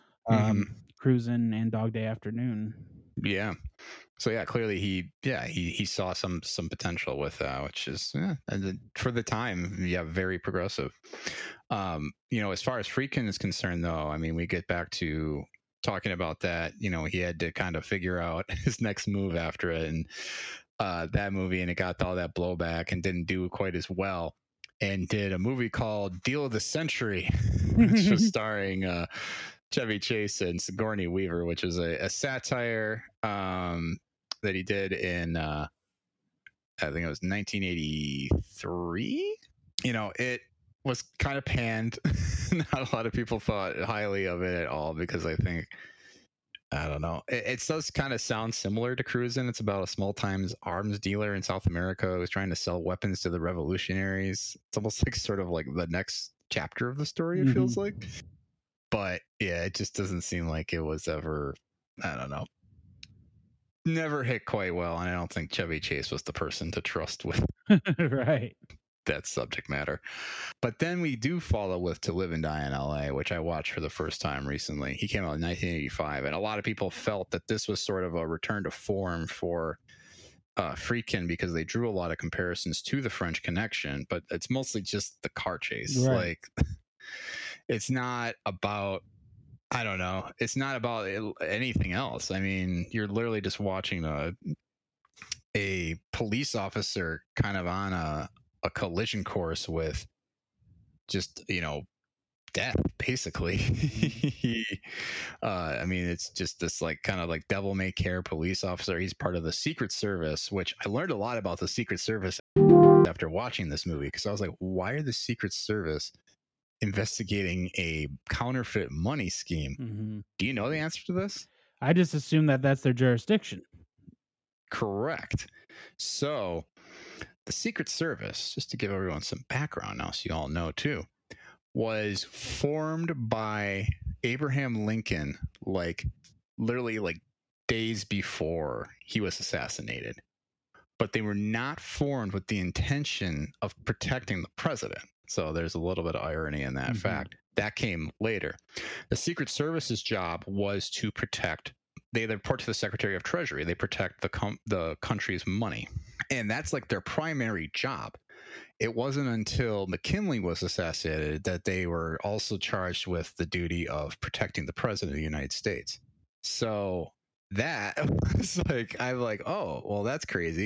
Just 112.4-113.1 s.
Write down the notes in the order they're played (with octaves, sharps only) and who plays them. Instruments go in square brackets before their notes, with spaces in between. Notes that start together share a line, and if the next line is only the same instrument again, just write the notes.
[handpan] D#3 G3 A#3 G4
F4
G4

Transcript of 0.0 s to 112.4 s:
um cruising and dog day afternoon yeah. So yeah, clearly he yeah, he he saw some some potential with that, which is yeah, and for the time, yeah, very progressive. Um, you know, as far as Friedkin is concerned though, I mean, we get back to talking about that, you know, he had to kind of figure out his next move after it and uh that movie and it got all that blowback and didn't do quite as well and did a movie called Deal of the Century, which was starring uh Chevy Chase and Sigourney Weaver, which is a, a satire um, that he did in, uh, I think it was 1983. You know, it was kind of panned. Not a lot of people thought highly of it at all because I think, I don't know, it, it does kind of sound similar to Cruising. It's about a small times arms dealer in South America who's trying to sell weapons to the revolutionaries. It's almost like sort of like the next chapter of the story, it feels Mhm. like but yeah, it just doesn't seem like it was ever. I don't know. Never hit quite well, and I don't think Chevy Chase was the person to trust with right that subject matter. But then we do follow with To Live and Die in LA, which I watched for the first time recently. He came out in 1985, and a lot of people felt that this was sort of a return to form for uh, Friedkin because they drew a lot of comparisons to the French Connection, but it's mostly just the car chase. Right. Like, it's not about. I don't know. It's not about anything else. I mean, you're literally just watching a a police officer kind of on a a collision course with just you know death basically He, uh i mean it's just this like kind of like devil may care police officer he's part of the secret service which i learned a lot about the secret service